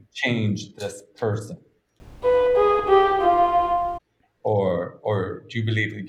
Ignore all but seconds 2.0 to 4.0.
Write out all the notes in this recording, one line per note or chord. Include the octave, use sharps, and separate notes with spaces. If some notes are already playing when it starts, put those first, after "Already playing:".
B4
G#4
G4
F4